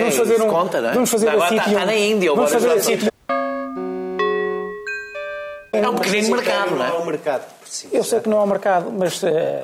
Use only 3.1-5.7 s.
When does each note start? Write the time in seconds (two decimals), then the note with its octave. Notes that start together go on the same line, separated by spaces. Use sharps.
3.29 C4 C#5
3.76 F#3
4.19 G#4
4.87 G6 D#7
5.15 D5